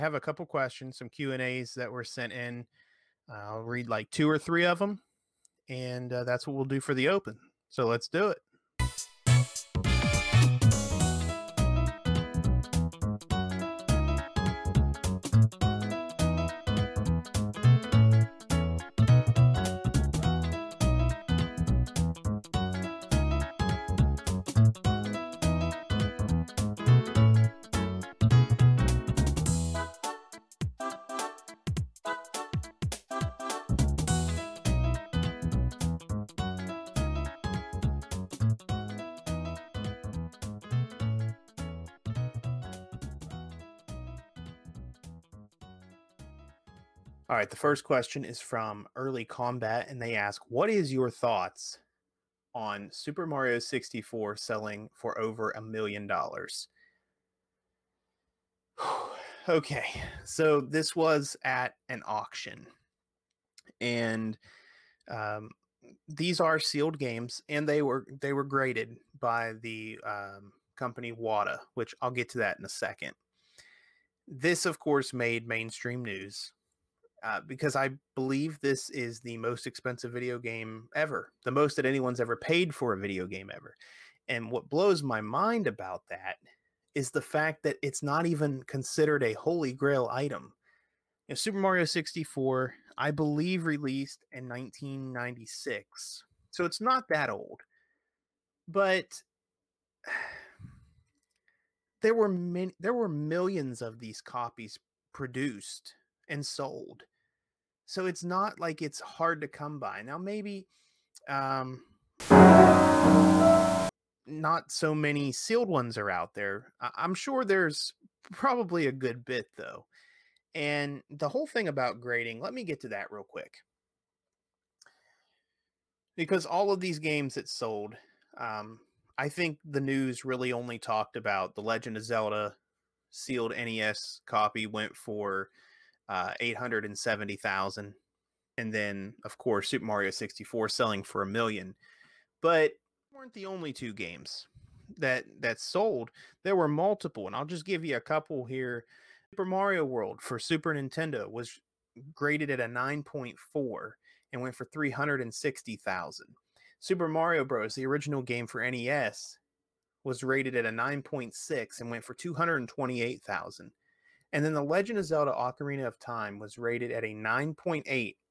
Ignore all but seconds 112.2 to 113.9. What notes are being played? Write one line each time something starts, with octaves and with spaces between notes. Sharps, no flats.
G#1 F#2 D#3 F#3 G#4
F#4
E4
F#4
D#5
G#1 F#2 D#3
E5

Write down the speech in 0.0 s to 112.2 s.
have a couple questions, some Q and A's that were sent in. I'll read like two or three of them, and uh, that's what we'll do for the open. So let's do it. All right, the first question is from Early Combat, and they ask, "What is your thoughts on Super Mario 64 selling for over a million dollars?" Okay, so this was at an auction, and um, these are sealed games, and they were they were graded by the um, company Wata, which I'll get to that in a second. This, of course, made mainstream news uh, because I believe this is the most expensive video game ever, the most that anyone's ever paid for a video game ever. And what blows my mind about that is the fact that it's not even considered a holy grail item. You know, Super Mario 64, I believe, released in 1996. So it's not that old. But there were many, there were millions of these copies produced and sold. So it's not like it's hard to come by. Now maybe um